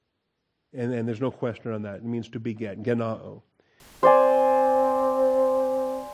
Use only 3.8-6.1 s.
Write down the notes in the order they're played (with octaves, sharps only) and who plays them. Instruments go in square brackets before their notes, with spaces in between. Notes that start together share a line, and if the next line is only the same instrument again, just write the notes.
[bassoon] C4 [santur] C5 D5 G#5